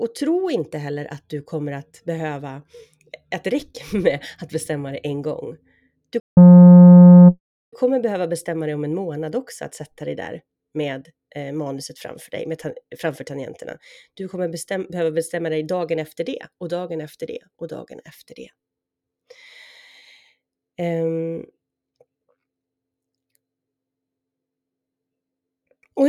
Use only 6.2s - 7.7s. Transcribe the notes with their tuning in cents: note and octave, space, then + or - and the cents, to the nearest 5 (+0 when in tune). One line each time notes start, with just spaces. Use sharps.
F3 +30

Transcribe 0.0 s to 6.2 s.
och tro inte heller att du kommer att behöva, att det räcker med att bestämma dig en gång. Du